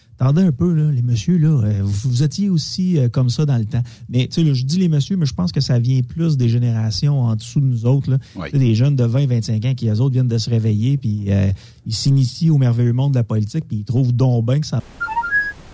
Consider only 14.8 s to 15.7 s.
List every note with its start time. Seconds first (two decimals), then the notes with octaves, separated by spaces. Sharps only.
15.00 F6
15.08 A5
15.15 A#5
15.22 F6
15.30 G#6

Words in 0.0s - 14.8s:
Attendez un peu, là, les messieurs, là, euh, vous, vous étiez aussi euh, comme ça dans le temps. Mais tu sais, je dis les messieurs, mais je pense que ça vient plus des générations en dessous de nous autres. Là. Oui. Des jeunes de 20, 25 ans qui, eux autres, viennent de se réveiller, puis euh, ils s'initient au merveilleux monde de la politique, puis ils trouvent donc bien que ça